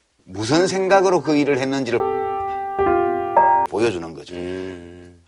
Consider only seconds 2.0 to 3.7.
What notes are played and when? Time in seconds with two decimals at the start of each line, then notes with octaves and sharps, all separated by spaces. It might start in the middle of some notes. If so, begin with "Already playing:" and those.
Already playing: G4 A4
2.79 G4
2.86 F4
3.36 G4 D5 G5 A#5